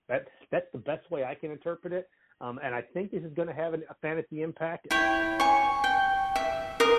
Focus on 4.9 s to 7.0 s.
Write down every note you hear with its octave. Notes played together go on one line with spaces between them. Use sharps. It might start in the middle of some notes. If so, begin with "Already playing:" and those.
E4 C#5 G5
G#5 C#6
G5
E5
A#4 D#6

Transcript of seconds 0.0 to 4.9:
That that's the best way I can interpret it. Um, and I think this is going to have a fantasy impact.